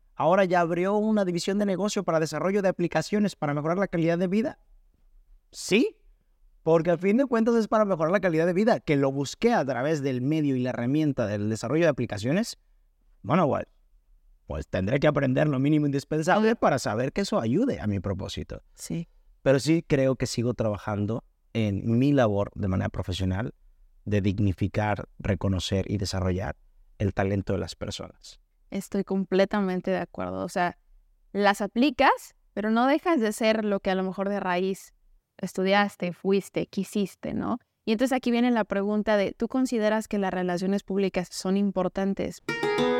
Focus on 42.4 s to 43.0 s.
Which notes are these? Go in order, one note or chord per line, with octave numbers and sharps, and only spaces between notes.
A#4
G#4
B3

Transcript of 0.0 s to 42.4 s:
ahora ya abrió una división de negocio para desarrollo de aplicaciones para mejorar la calidad de vida. Sí, porque al fin de cuentas es para mejorar la calidad de vida, que lo busqué a través del medio y la herramienta del desarrollo de aplicaciones. Bueno, pues, pues tendré que aprender lo mínimo indispensable para saber que eso ayude a mi propósito. Sí. Pero sí creo que sigo trabajando en mi labor de manera profesional de dignificar, reconocer y desarrollar el talento de las personas. Estoy completamente de acuerdo. O sea, las aplicas, pero no dejas de ser lo que a lo mejor de raíz estudiaste, fuiste, quisiste, ¿no? Y entonces aquí viene la pregunta de, ¿tú consideras que las relaciones públicas son importantes